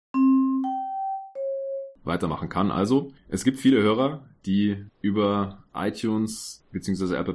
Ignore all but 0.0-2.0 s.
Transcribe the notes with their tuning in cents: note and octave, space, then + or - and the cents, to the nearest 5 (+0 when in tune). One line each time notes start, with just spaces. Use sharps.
C4 +25
G5 -20
C#5 -35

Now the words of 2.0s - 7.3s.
weitermachen kann. Also, es gibt viele Hörer, die über iTunes bzw. Apple